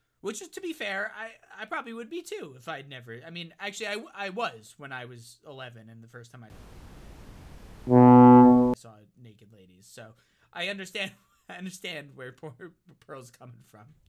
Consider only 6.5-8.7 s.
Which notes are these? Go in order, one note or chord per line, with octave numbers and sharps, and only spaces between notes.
B2